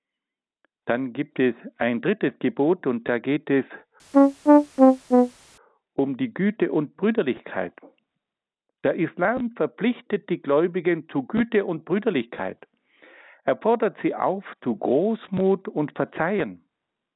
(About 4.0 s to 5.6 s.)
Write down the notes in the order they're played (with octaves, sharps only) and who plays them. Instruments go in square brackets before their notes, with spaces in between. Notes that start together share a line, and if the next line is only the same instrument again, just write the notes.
[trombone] C#4
D4
C4
B3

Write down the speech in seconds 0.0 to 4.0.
Dann gibt es ein drittes Gebot und da geht es